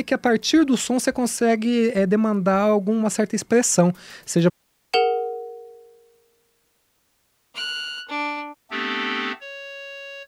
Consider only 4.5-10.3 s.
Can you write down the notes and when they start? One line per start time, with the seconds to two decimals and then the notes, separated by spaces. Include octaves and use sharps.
4.93 G#4 A#4 F#5 E7
7.54 F6 F#6
8.08 D4
8.71 A3 B3 C4 D4 G4 A4
9.41 C#5